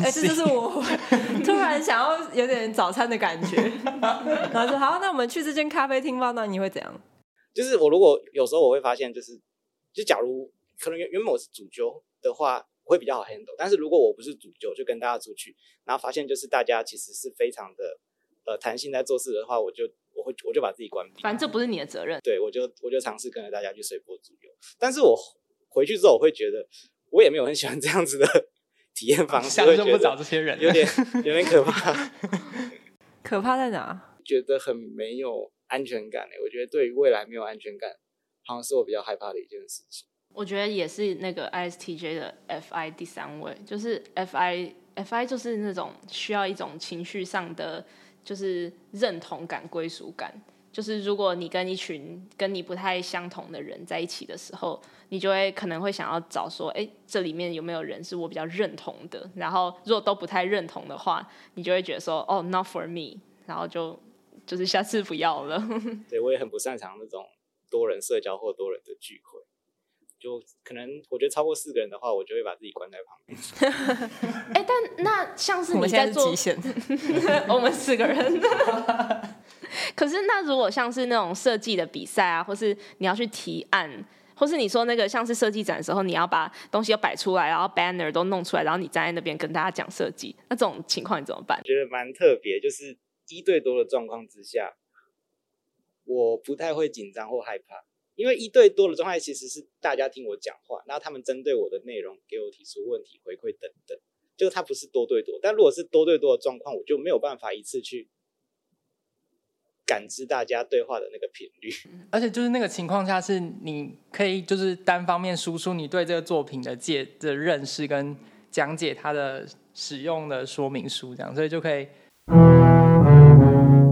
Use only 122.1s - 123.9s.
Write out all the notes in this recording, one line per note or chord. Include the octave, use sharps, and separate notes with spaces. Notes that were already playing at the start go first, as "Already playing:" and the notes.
E2 B2 E3
E2 B2 D3
C#3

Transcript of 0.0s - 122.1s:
哎、欸，这、欸、就是我突然想要有点早餐的感觉，然后说好，那我们去这间咖啡厅吧。那你会怎样？就是我如果有时候我会发现，就是 就假如可能原原本我是主揪的话，我会比较好 handle。但是如果我不是主揪，就跟大家出去，然后发现就是大家其实是非常的呃弹性在做事的话，我就。我会我就把自己关闭，反正这不是你的责任。对，我就我就尝试跟着大家去随波逐流。但是我回去之后，我会觉得我也没有很喜欢这样子的体验方式，想就不找这些人，有点有点可怕。可怕在哪？觉得很没有安全感。我觉得对于未来没有安全感，好像是我比较害怕的一件事情。我觉得也是那个 ISTJ 的 FI 第三位，就是 FI FI 就是那种需要一种情绪上的。就是认同感、归属感。就是如果你跟一群跟你不太相同的人在一起的时候，你就会可能会想要找说，哎，这里面有没有人是我比较认同的？然后如果都不太认同的话，你就会觉得说，哦，not for me，然后就 就是下次不要了。对，我也很不擅长那种多人社交或多人的聚会。就可能我觉得超过四个人的话，我就会把自己关在旁边。哎、欸，但那像是你在做，我们四个人。可是那如果像是那种设计的比赛啊，或是你要去提案，或是你说那个像是设计展的时候，你要把东西要摆出来，然后 banner 都弄出来，然后你站在那边跟大家讲设计，那这种情况你怎么办？觉得蛮特别，就是一对多的状况之下，我不太会紧张或害怕。因为一对多的状态其实是大家听我讲话，然后他们针对我的内容给我提出问题、回馈等等，就它不是多对多。但如果是多对多的状况，我就没有办法一次去感知大家对话的那个频率。而且就是那个情况下，是你可以就是单方面输出你对这个作品的介的认识跟讲解它的使用的说明书，这样，所以就可以